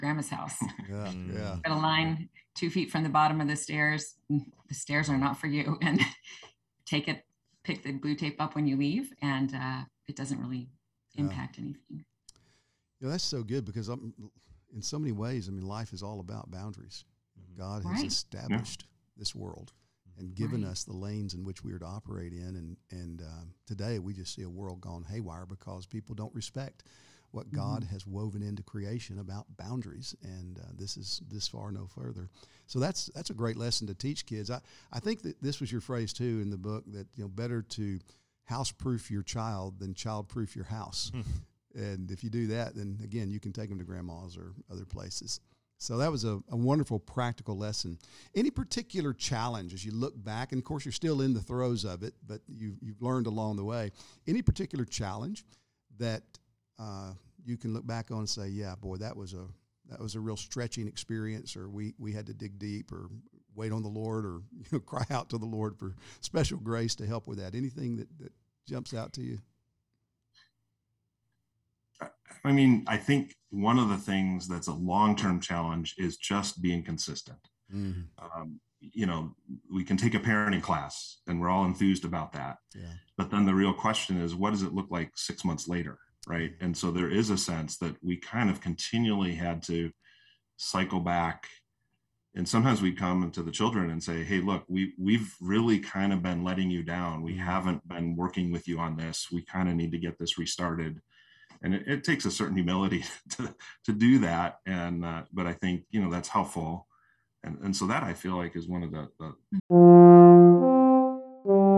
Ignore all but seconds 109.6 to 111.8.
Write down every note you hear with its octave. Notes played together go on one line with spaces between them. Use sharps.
F3
C4
G3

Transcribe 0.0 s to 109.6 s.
grandma's house. Yeah, yeah. Put a line two feet from the bottom of the stairs. The stairs are not for you, and take it, pick the blue tape up when you leave, and uh, it doesn't really impact yeah. anything. Yeah, that's so good because I'm, in so many ways, I mean, life is all about boundaries. Mm-hmm. God has right. established yeah. this world and given right. us the lanes in which we are to operate in. And and um, today we just see a world gone haywire because people don't respect what God mm-hmm. has woven into creation about boundaries, and uh, this is this far no further. So that's that's a great lesson to teach kids. I, I think that this was your phrase too in the book that you know better to house proof your child than child proof your house. and if you do that, then again you can take them to grandma's or other places. So that was a, a, wonderful practical lesson. Any particular challenge as you look back, and of course you're still in the throes of it, but you've, you've learned along the way. Any particular challenge that uh, you can look back on and say, yeah, boy, that was a that was a real stretching experience, or we we had to dig deep, or wait on the Lord, or you know, cry out to the Lord for special grace to help with that. Anything that, that jumps out to you? I mean, I think one of the things that's a long term challenge is just being consistent. Mm-hmm. Um, you know, we can take a parenting class and we're all enthused about that. Yeah. But then the real question is, what does it look like six months later? Right? And so there is a sense that we kind of continually had to cycle back and sometimes we'd come to the children and say hey look we we've really kind of been letting you down we mm-hmm. haven't been working with you on this we kind of need to get this restarted and it, it, takes a certain humility to to do that and uh, but i think you know that's helpful and and so that i feel like is one of the, the mm-hmm.